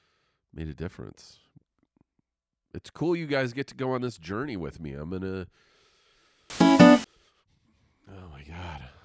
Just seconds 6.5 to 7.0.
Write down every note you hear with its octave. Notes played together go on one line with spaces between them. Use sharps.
C#4 E4
B3 D4